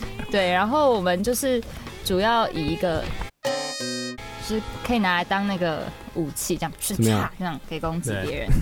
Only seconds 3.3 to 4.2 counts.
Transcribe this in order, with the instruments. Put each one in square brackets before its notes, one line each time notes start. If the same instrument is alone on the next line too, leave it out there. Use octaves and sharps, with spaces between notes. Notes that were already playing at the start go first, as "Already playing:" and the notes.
[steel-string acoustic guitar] D3 C4 A4 [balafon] C#5 [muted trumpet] D#5
[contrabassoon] B2 [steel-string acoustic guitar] C5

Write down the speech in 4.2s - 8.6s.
就是可以拿来当那个武器，这样去怎么样插，这样可以攻击别人。